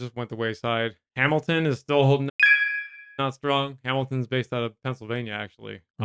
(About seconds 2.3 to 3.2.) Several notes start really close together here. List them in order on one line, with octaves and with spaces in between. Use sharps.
D#7 G#6 D7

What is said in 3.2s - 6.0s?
out strong. Hamilton's based out of Pennsylvania, actually. Mm-hmm.